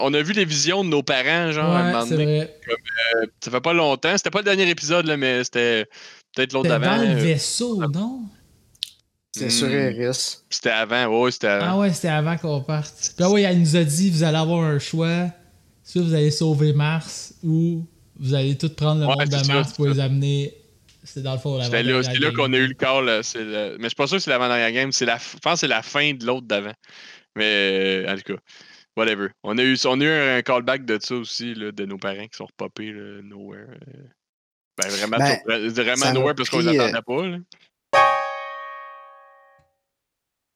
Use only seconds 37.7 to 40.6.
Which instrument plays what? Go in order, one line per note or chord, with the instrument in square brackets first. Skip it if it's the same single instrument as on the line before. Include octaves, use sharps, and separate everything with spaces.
[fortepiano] C#5 D#5 G5 G#5 C#6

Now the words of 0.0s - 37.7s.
On a vu les visions de nos parents, genre, à un moment c'est donné. vrai. Ça fait pas longtemps. C'était pas le dernier épisode, là, mais c'était peut-être l'autre d'avant. dans le euh, vaisseau, non? C'est Hmm. sur Eris. C'était avant, ouais, c'était avant. Ah ouais, c'était avant qu'on parte. Puis ah ouais, elle nous a dit, vous allez avoir un choix. Soit vous allez sauver Mars, ou vous allez tout prendre le Ouais, monde de Mars pour ça. les amener. C'est dans le fond la C'était là, là qu'on a eu le call. là, c'est le- Mais je suis pas sûr que c'est l'avant-dernière game. C'est la... Je pense que c'est la fin de l'autre d'avant. Mais euh, en tout cas, whatever. On a eu, on a eu un callback de ça aussi, là, de nos parents qui sont repopés là, nowhere. euh. Ben vraiment, Ben, vraiment nowhere parce qu'on les pris, euh, attendait pas. Là.